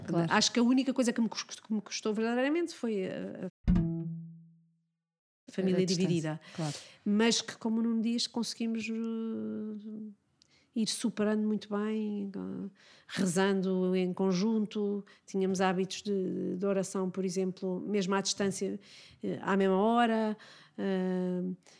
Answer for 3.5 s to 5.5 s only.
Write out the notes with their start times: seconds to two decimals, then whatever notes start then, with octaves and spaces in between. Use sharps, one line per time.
3.68 F#3
3.75 E3